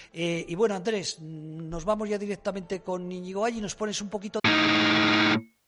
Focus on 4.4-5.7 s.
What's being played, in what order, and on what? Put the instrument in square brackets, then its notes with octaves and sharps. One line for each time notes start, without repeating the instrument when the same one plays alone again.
[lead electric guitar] A2 D#4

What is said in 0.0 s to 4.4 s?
Eh, y bueno, Andrés, nos vamos ya directamente con Íñigo Allí, nos pones un poquito